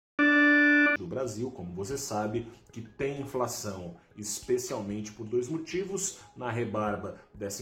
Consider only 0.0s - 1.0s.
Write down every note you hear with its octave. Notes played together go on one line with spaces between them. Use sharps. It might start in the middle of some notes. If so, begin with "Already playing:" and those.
D4